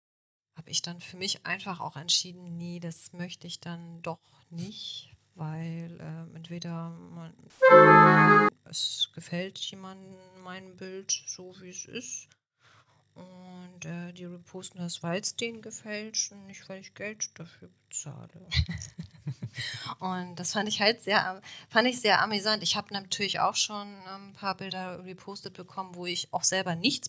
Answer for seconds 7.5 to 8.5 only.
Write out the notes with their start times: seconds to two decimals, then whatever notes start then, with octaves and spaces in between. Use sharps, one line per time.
7.63 C5
7.69 D#3 G#3 D#4 F#4 A4
7.87 G#4
8.05 F#4
8.17 G#4
8.28 G#4